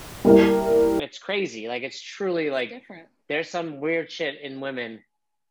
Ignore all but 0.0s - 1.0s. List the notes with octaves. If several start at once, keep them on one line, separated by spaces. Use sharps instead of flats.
G3 A#3 E4 A#4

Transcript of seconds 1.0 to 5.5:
It's crazy. Like it's truly like different there's some weird shit in women